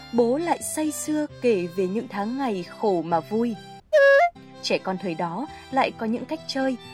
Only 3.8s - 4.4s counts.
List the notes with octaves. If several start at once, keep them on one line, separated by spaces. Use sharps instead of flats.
D#5
C#5
F5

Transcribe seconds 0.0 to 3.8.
bố lại say sưa kể về những tháng ngày khổ mà vui.